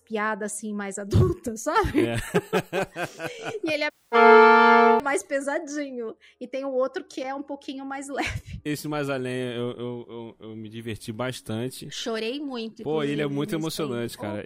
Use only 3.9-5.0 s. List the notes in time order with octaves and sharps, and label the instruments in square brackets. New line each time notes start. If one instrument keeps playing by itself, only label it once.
[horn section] A#3 A4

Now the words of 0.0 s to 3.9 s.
piada, assim, mais adulta, sabe? É. e ele é